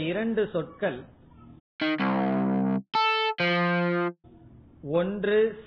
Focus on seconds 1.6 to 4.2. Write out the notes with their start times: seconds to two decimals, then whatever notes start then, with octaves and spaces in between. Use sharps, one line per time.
1.81 D#3
2.00 C2
2.95 A4
3.40 F3